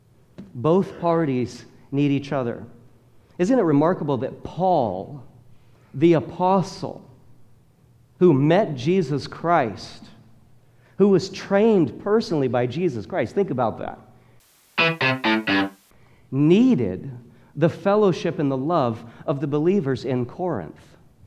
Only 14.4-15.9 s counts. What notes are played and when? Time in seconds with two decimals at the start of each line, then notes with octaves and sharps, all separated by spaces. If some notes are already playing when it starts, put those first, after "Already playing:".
14.80 E3
15.02 C3
15.25 A2
15.48 G2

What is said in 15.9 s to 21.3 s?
needed the fellowship and the love of the believers in Corinth,